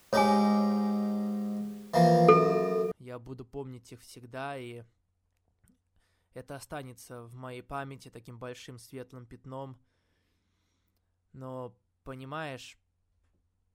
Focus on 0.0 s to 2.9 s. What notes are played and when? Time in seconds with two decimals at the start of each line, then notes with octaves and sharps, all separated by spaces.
0.13 G#2 D#4 G4 C#5 G#5
1.94 E3 F3 A#3
2.29 F#2 A4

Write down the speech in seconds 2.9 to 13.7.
Я буду помнить их всегда, и это останется в моей памяти таким большим светлым пятном. Но, понимаешь,